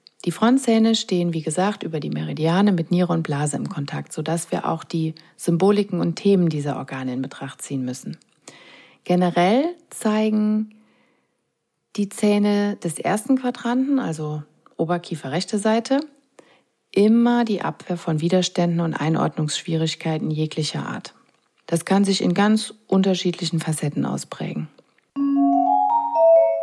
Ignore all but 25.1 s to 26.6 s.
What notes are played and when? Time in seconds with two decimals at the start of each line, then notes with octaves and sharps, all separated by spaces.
25.16 C#4
25.36 F5
25.53 F#5
25.66 G#5
25.90 A#5
26.15 E5
26.36 C#5